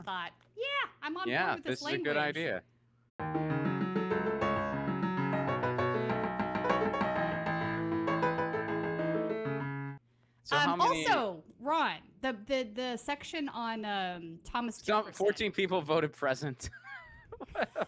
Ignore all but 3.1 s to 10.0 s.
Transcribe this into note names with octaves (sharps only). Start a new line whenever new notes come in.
D#2
D#3
C#3
F#3
F#3
F#3 A4
C#2 A4
A3 A4
C#2 C#5
C#2
C#3
F#3
F#3
C#3
B1 D#5
B2 C#5
B2 B4
B2 C#5
A3
B1
B1
B1
B1
B4
B1 C#5
A4
B1
C#5
B1 D#5
A1 D#5
A1
A1
A2
E3
A2
A1 C#5
A1 B4
A1 B4
A2 A4
A1 G#4
A1 G#4
E3 D#4
A3
A3
C#3
C#3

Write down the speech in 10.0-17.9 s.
So um, many... Also, Ron, the the the section on um, Thomas Jefferson. Fourteen people voted present.